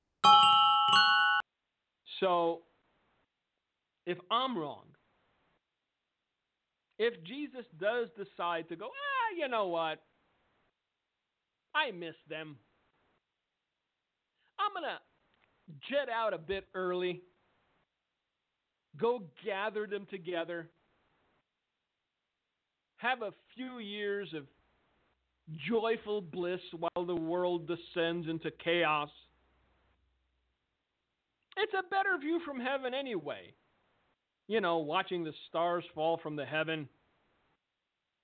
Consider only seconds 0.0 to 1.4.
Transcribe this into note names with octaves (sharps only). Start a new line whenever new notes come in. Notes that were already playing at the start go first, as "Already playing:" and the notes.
G#5 C#6 E6 G7
F#7
F7
F#7
F#7
C#6 F#6 F7